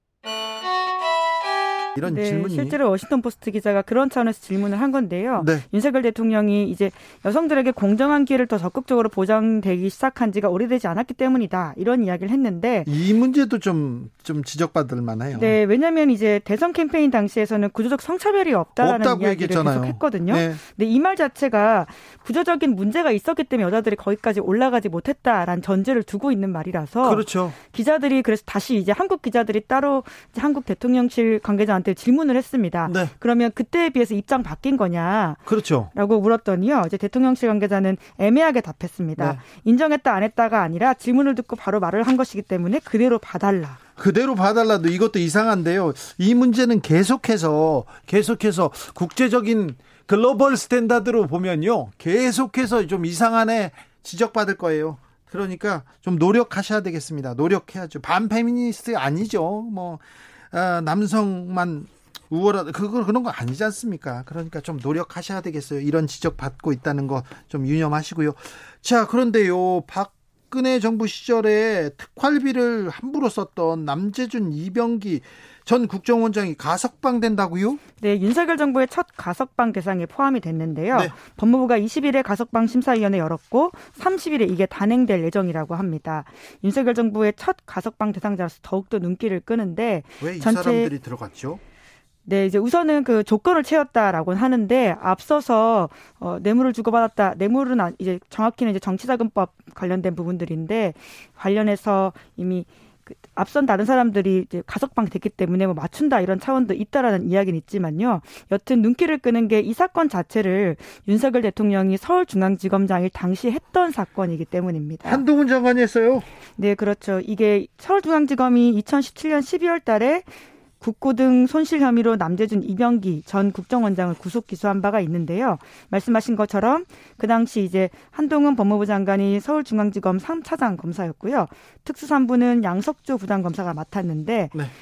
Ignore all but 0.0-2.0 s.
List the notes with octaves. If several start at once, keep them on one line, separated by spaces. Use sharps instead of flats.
A3 F#6
F#4
E5 B5
G4 G#5